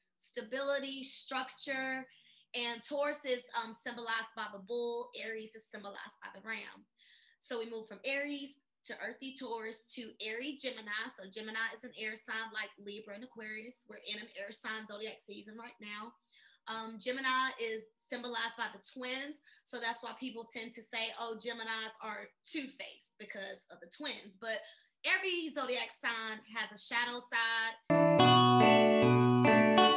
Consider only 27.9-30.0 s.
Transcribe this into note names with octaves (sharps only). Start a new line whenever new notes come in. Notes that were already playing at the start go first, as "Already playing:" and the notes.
Already playing: E3 D4 E5
B2 F#4
A3 D4
B2
A3 D4
F#4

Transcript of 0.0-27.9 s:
stability, structure. And Taurus is um, symbolized by the bull, Aries is symbolized by the ram. So we move from Aries to earthy Taurus to airy Gemini. So Gemini is an air sign like Libra and Aquarius. We're in an air sign zodiac season right now. Um, Gemini is symbolized by the twins. So that's why people tend to say, oh, Geminis are two faced because of the twins. But every zodiac sign has a shadow side